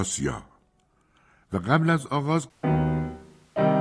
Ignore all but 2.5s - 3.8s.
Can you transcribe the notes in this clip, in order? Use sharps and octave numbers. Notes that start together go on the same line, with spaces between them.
D#2 D#3 F#3 B3
C3 D#3 G3 D#4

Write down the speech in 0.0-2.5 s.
سیاه. و قبل از آغاز